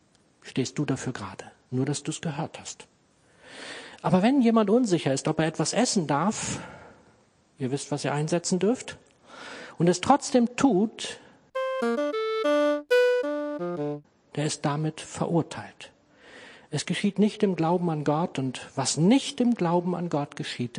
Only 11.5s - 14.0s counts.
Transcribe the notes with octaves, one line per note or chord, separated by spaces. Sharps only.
C5
A#3
D4
A4
D4
B4
D4
F3
D3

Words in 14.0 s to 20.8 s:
der ist damit verurteilt. Es geschieht nicht im Glauben an Gott und was nicht im Glauben an Gott geschieht,